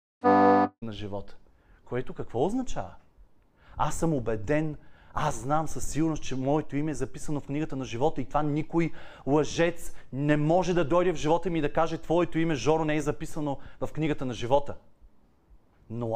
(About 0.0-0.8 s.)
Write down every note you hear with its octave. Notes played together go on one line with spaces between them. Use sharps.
G2 B3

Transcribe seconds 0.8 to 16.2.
на живота. Което какво означава? Аз съм убеден, аз знам със сигурност, че моето име е записано в книгата на живота и това никой лъжец не може да дойде в живота ми и да каже Твоето име, Жоро, не е записано в книгата на живота. Но